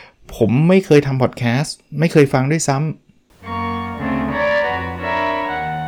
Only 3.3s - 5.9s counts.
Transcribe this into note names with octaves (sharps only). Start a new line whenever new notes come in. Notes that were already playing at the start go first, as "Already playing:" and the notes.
F#2 A#3 C#6
D2 C#3 A3 C4 G#4
C#5 D5 A#5 B5
F2 F#4 B4
D4 A#4 C#5 E5 B5
D#2 F#5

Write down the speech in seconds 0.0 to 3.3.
ผมไม่เคยทำพอดแคสต์ไม่เคยฟังด้วยซ้ำ